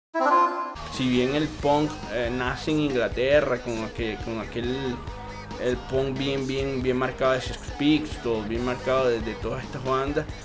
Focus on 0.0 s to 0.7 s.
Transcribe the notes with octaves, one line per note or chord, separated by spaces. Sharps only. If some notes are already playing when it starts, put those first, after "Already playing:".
E4
C4
D4
F4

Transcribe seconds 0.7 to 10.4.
si bien el punk eh, nace en Inglaterra con, con aquel el punk bien, bien, bien marcado de todo bien marcado de, todas estas bandas.